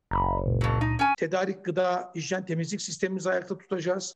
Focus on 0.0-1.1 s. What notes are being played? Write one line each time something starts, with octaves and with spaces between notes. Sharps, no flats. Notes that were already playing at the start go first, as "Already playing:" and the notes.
F#1 A#5 B5
C#2 A#2
F2 F#3
D#4
C#4 G#5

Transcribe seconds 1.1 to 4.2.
Tedarik, gıda, hijyen, temizlik sistemimizi ayakta tutacağız.